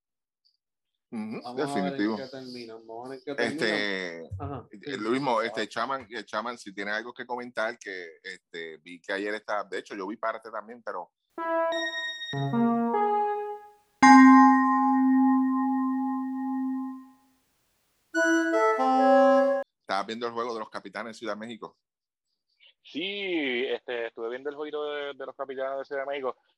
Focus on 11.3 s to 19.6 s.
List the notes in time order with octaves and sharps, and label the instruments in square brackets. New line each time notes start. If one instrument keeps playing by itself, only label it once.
[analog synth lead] E4
A#6
C#3
A#3
G#4
[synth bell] C4 G#5 C6 A#6
[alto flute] E4 [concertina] F#6
[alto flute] A4 [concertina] E5
[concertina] C4
[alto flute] C#5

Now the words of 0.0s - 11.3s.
Vamos definitivo. A ver qué termina. Vamos a ver qué termina. Este, lo mismo, este Chaman, Chaman, si tiene algo que comentar, que este, vi que ayer estaba, de hecho, yo vi parte también, pero